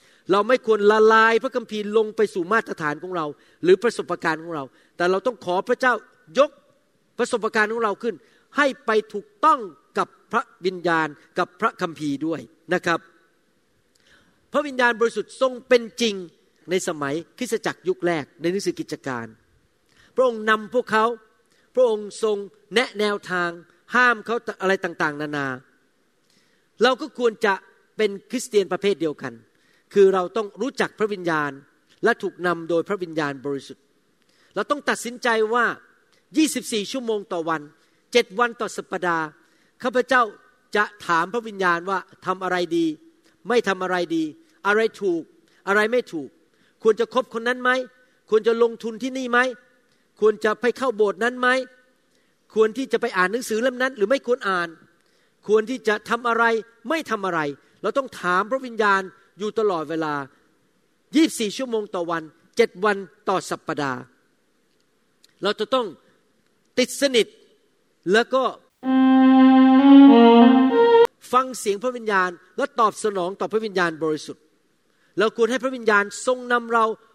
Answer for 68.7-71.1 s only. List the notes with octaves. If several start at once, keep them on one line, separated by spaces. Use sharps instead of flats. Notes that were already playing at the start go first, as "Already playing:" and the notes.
C4
C#4
A#3
C4
A#4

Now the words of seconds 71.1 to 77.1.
ฟังเสียงพระวิญญาณ และตอบสนองต่อพระวิญญาณบริสุทธิ์เราควรให้พระวิญญาณทรงนำเรา